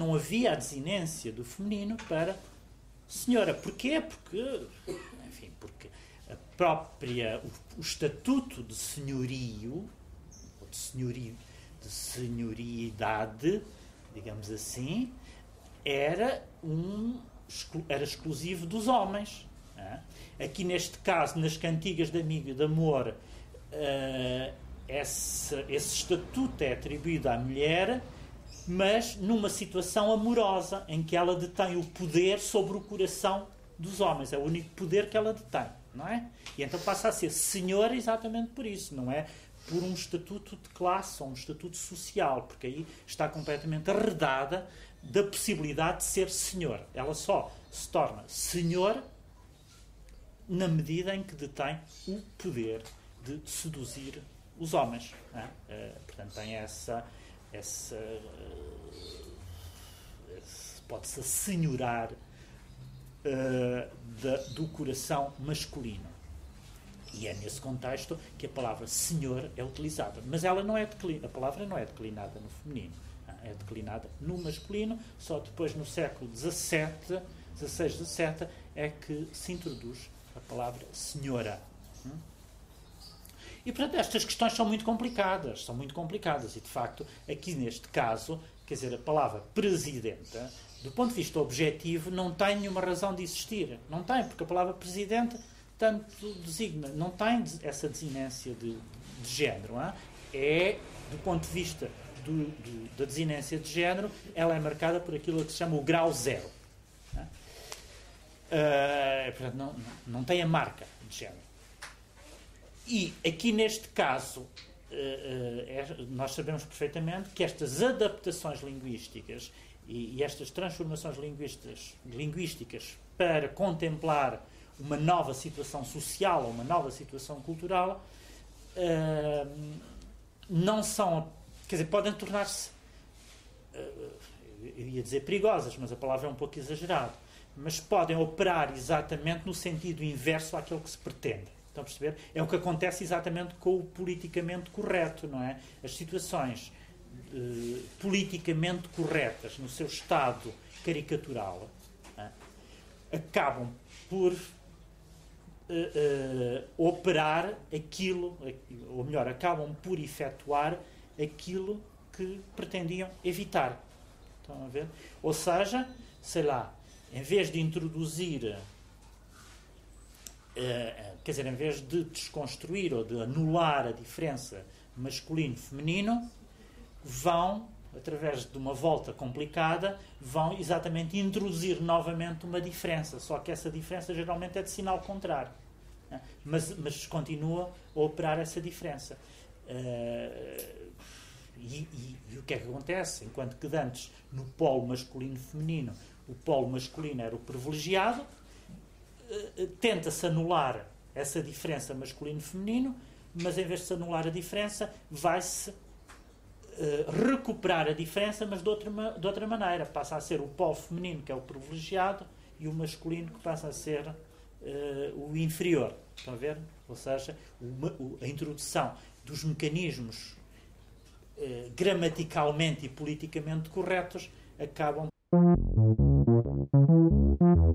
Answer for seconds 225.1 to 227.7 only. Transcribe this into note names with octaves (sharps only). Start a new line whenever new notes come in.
F3
F1
A2
C#2
A#2
C#2
C#3
E3
C#2
F3
E2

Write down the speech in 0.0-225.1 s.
não havia a desinência do feminino para senhora. Porquê? Porque, enfim, porque a própria, o, o estatuto de senhorio, ou de, senhorio, de senhoriidade, digamos assim, era um era exclusivo dos homens. É? Aqui, neste caso, nas cantigas de amigo e de amor, uh, esse, esse estatuto é atribuído à mulher, mas numa situação amorosa, em que ela detém o poder sobre o coração dos homens. É o único poder que ela detém, não é? E então passa a ser senhora exatamente por isso, não é? Por um estatuto de classe ou um estatuto social, porque aí está completamente arredada da possibilidade de ser senhor. Ela só se torna senhor na medida em que detém o poder de seduzir os homens. É? Uh, portanto, tem essa. essa uh, pode-se assenhorar uh, do coração masculino. E é nesse contexto que a palavra senhor é utilizada. Mas ela não é a palavra não é declinada no feminino é declinada no masculino, só depois no século XVII, XVI, XVII é que se introduz a palavra senhora. Hum? E, portanto, estas questões são muito complicadas, são muito complicadas. E, de facto, aqui neste caso, quer dizer, a palavra presidenta, do ponto de vista objetivo, não tem nenhuma razão de existir. Não tem, porque a palavra presidente tanto designa, não tem essa desinência de, de género. É? é, do ponto de vista do, do, da desinência de género, ela é marcada por aquilo que se chama o grau zero. Uh, portanto, não, não tem a marca de género. E aqui neste caso, uh, uh, é, nós sabemos perfeitamente que estas adaptações linguísticas e, estas transformações linguísticas, para contemplar uma nova situação social ou uma nova situação cultural não são quer dizer, podem tornar-se, eh, eu ia dizer perigosas, mas a palavra é um pouco exagerada, mas podem operar exatamente no sentido inverso àquilo que se pretende. Estão a perceber? É o que acontece exatamente com o politicamente correto, não é? As situações eh, politicamente corretas, no seu estado caricatural, eh, acabam por uh, operar aquilo, ou melhor, acabam por efetuar aquilo que pretendiam evitar. Estão a ver? Ou seja, sei lá, em vez de introduzir, quer dizer, em vez de desconstruir ou de anular a diferença masculino-feminino, vão através de uma volta complicada, vão exatamente introduzir novamente uma diferença, só que essa diferença geralmente é de sinal contrário. Né? Mas, mas continua a operar essa diferença. Uh, e, e, e, o que é que acontece? Enquanto que antes, no polo masculino-feminino, o polo masculino era o privilegiado, tenta-se anular essa diferença masculino-feminino, mas em vez de se anular a diferença, vai-se uh, recuperar a diferença, mas de outra, de outra maneira. Passa a ser o polo feminino, que é o privilegiado, e o masculino, que passa a ser uh, o inferior. Estão a ver? Ou seja, uma, a introdução dos mecanismos uh, gramaticalmente e politicamente corretos acabam